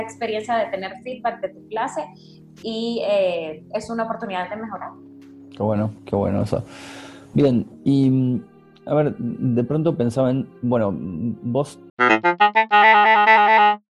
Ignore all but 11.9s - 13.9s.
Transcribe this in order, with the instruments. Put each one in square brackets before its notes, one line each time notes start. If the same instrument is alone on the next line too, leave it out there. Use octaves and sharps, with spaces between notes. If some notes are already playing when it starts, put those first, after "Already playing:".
[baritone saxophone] B2
A2
F3
G#3
A3
G#3
A3
G#3
A3
G#3
A3
G#3
A3
G#3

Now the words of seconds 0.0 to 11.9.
experiencia de tener feedback de tu clase y eh, es una oportunidad de mejorar. Qué bueno, qué bueno eso. Bien, y a ver, de pronto pensaba en, bueno, vos